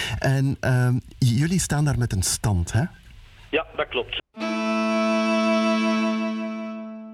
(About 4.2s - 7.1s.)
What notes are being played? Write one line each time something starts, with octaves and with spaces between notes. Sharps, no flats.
A3 E4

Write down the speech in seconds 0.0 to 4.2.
En ehm, jullie staan daar met een stand, hè? Ja, dat klopt.